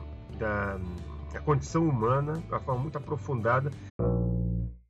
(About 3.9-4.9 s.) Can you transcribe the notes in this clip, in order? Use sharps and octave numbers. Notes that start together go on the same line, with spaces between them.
A#1